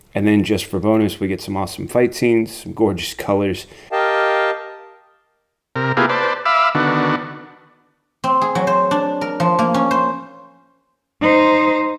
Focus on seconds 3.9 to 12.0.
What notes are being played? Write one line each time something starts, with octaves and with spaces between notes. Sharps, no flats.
G4 A#4 D#5 F5 G5 A5
C3 A#4
A#3 B3 E4 F4 G4 G#4
B4 C5 D5 A5
E5 F5 B5 D6 E6
D3 D#3 B3 D4 F#4
C4
G#4
F#3
C5
D4
A#4
F3
A#3
C#4
C5
D#4 C5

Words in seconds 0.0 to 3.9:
And then just for bonus, we get some awesome fight scenes, some gorgeous colors.